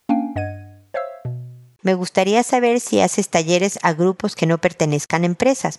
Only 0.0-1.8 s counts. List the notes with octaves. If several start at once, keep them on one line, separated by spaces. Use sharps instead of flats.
A#3 C#4 D4 F5 G5 G#5
G2 D#5 F#5 G#6 D#7
C5 C#5 E5 F5 E6
B2